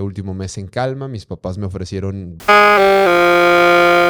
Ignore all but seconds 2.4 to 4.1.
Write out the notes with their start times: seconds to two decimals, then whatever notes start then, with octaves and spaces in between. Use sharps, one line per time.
2.48 G#3
2.78 G3
3.06 F3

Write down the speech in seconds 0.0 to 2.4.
último mes en calma. Mis papás me ofrecieron